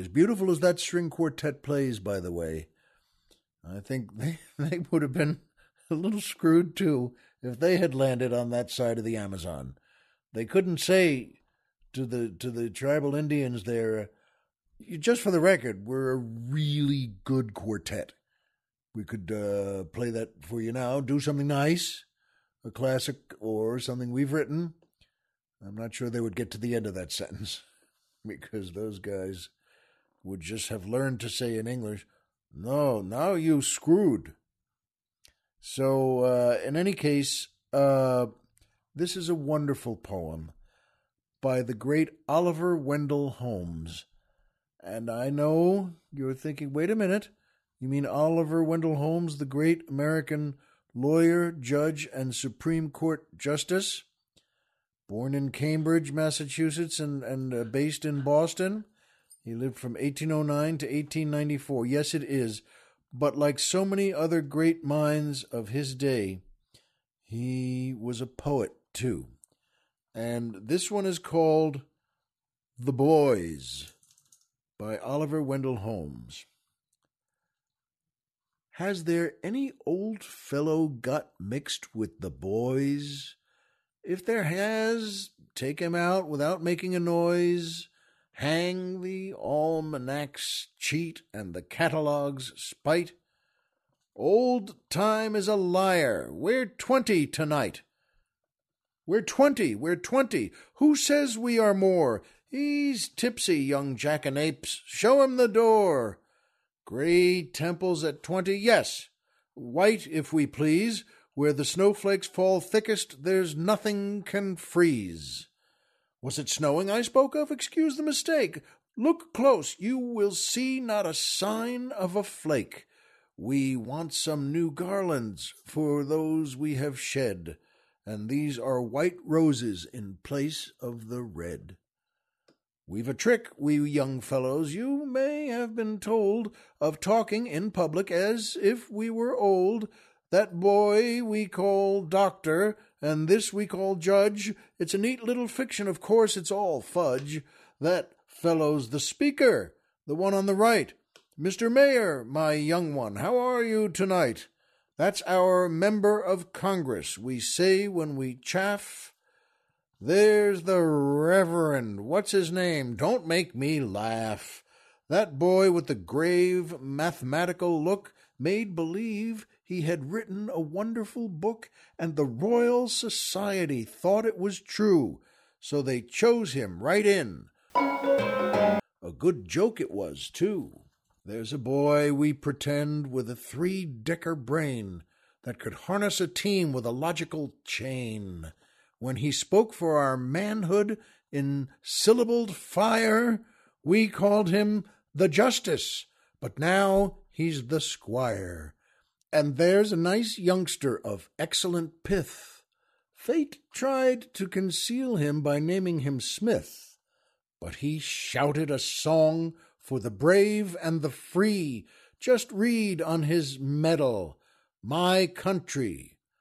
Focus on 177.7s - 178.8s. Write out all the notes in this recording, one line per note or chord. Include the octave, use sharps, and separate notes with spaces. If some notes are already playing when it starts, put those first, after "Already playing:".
C#4 F#5 B5
B4 C#5
G#3 C4 C5
F#4
G2 G3 G#3 G#5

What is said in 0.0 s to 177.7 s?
As beautiful as that string quartet plays, by the way, I think they, they would have been a little screwed too if they had landed on that side of the Amazon. They couldn't say to the to the tribal Indians there, just for the record, we're a really good quartet. We could uh, play that for you now. Do something nice, a classic or something we've written. I'm not sure they would get to the end of that sentence. because those guys would just have learned to say in English, no, now you screwed. So, uh, in any case, uh, this is a wonderful poem by the great Oliver Wendell Holmes. And I know you're thinking, wait a minute, you mean Oliver Wendell Holmes, the great American lawyer, judge, and Supreme Court justice? Born in Cambridge, Massachusetts, and, and uh, based in Boston. He lived from 1809 to 1894. Yes, it is. But like so many other great minds of his day, he was a poet too. And this one is called The Boys by Oliver Wendell Holmes. Has there any old fellow got mixed with the boys? If there has, take him out without making a noise. Hang the almanac's cheat and the catalogue's spite. Old time is a liar. We're twenty tonight. We're twenty. We're twenty. Who says we are more? He's tipsy, young jackanapes. Show him the door. Grey temples at twenty. Yes. White, if we please. Where the snowflakes fall thickest, there's nothing can freeze. Was it snowing I spoke of? Excuse the mistake. Look close, you will see not a sign of a flake. We want some new garlands for those we have shed, and these are white roses in place of the red. We've a trick, we young fellows, you may have been told, of talking in public as if we were old. That boy we call doctor, and this we call judge. It's a neat little fiction, of course it's all fudge. That fellow's the speaker, the one on the right. Mr. Mayor, my young one, how are you tonight? That's our member of Congress, we say when we chaff. There's the Reverend. What's his name? Don't make me laugh. That boy with the grave, mathematical look made believe he had written a wonderful book, and the Royal Society thought it was true, so they chose him right in.